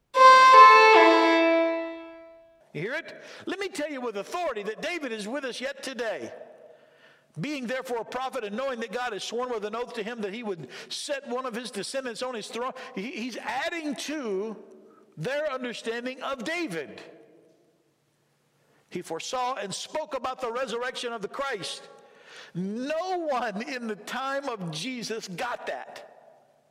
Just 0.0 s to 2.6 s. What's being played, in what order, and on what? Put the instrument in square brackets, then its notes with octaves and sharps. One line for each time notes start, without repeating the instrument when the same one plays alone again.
[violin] C5
A4
E4